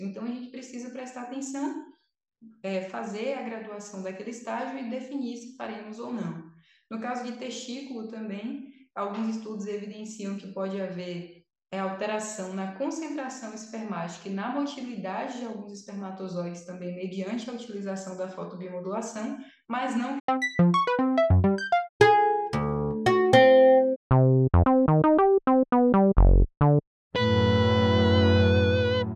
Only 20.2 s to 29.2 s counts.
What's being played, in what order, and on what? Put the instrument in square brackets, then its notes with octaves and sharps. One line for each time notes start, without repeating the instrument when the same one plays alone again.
[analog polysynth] C4
B6
F3
C#6
B4
C4
E5
F#2
G3
G6
F5
[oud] G#4
D2
F#4
C4
[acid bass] C3
F2
C4
D#3
D#4
G4
C4
B3
G3
F#1
D3
[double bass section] F#2 A2 [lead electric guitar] B4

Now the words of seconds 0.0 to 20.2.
Então, a gente precisa prestar atenção é, fazer a graduação daquele estágio e definir se faremos ou não. No caso de testículo também, alguns estudos evidenciam que pode haver é, alteração na concentração espermática e na motilidade de alguns espermatozoides também mediante a utilização da fotobiomodulação, mas não